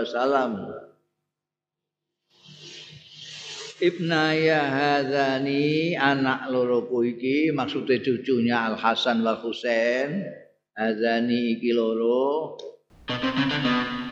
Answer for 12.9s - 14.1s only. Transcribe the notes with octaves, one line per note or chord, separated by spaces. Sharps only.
B2
C3
C#3
D3
B2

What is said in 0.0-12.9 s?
wasallam. Ibnaya hadzani anak loroku iki maksudnya cucunya Al Hasan wal Husain. Hadzani iki loro